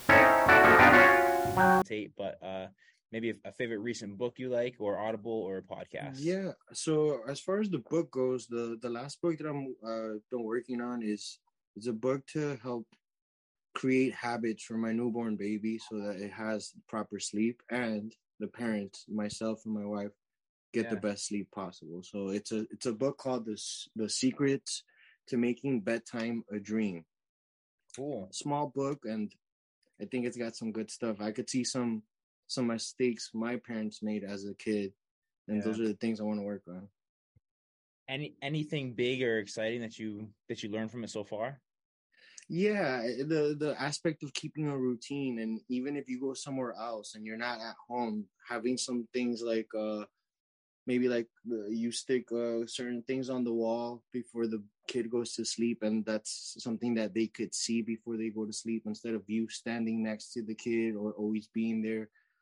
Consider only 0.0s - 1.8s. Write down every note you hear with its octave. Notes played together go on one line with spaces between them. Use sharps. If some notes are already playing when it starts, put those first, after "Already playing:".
C4 C#4 D#4 E4 A4 C#5
E4 F#4 A4 D5 F#5
F3 A#3 D#4 A4
B3 D4 D#4 F4 G4
C#4 F4 F#4 C#5
F#3 G5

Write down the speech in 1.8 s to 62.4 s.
tape. But uh, maybe a, favorite recent book you like, or Audible, or a podcast. Yeah. So as far as the book goes, the the last book that I'm uh, been working on is is a book to help create habits for my newborn baby so that it has proper sleep and the parents, myself and my wife, get yeah. the best sleep possible. So it's a it's a book called the the Secrets to Making Bedtime a Dream. Cool. Small book, and I think it's got some good stuff. I could see some some mistakes my parents made as a kid, and yeah. those are the things I want to work on. Any anything big or exciting that you that you learned from it so far? Yeah, the the aspect of keeping a routine, and even if you go somewhere else and you're not at home, having some things like uh maybe like you stick uh, certain things on the wall before the kid goes to sleep and that's something that they could see before they go to sleep instead of you standing next to the kid or always being there.